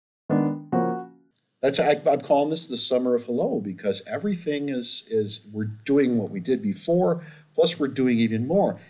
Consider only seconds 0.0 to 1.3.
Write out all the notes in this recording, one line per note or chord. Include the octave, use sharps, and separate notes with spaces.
D#3 G#3 B3 D4
C#3 F3 A#3 C#4 F#4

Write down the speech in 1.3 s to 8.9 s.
That's I, I'm calling this the summer of hello because everything is is we're doing what we did before, plus we're doing even more.